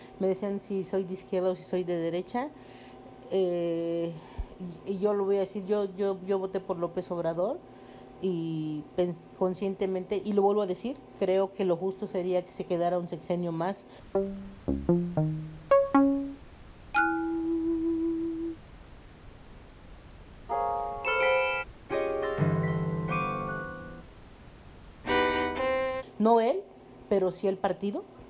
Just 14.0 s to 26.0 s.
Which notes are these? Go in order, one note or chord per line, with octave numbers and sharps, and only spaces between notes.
G3
C#2
F3
D#3
C#5
C#4
E4 G#5 F6 F#6
A#3 G#4 C#5
A4 B4 C5 F6 C#7 E7
G#4 F#5 B5 B6 D7
C#4 F4 G4 G#4 C#5 D#5
F5 C6 E6 A6 A#6
G1 E3
C6 B6
B3 C5 F5 C#6 D6 D#7
F#6
E2 D#4 G4 B4 F#5
C4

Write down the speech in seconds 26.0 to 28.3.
no él, pero sí el partido,